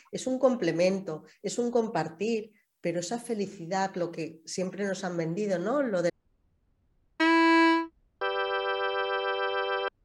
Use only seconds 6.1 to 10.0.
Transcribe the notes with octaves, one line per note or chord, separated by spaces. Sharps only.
E4
G4 B4 D5 E6 G6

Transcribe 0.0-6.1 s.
Es un complemento, es un compartir, pero esa felicidad, lo que siempre nos han vendido, ¿no? Lo de